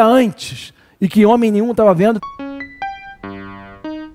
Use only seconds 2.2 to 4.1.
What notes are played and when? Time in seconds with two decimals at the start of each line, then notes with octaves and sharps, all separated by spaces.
2.23 C#6
2.39 C#4
2.60 B6
2.82 G5
3.23 G2
3.84 D#4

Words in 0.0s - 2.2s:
antes e que homem nenhum estava vendo,